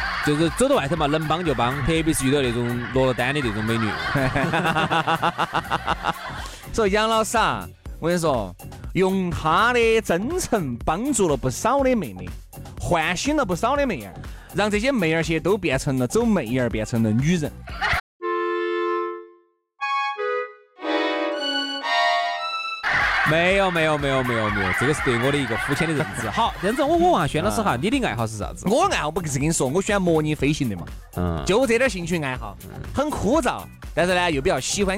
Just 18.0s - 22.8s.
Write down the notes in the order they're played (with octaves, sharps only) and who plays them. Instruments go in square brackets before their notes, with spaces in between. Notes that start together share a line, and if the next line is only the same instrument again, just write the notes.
[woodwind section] F4 A4
G#5 C#6
G#4 B4
[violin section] D#4 E4 F#4 G#4 B4 D5
C#4 F#6
D#5 F5 G5 A#5 B5 C#6
E6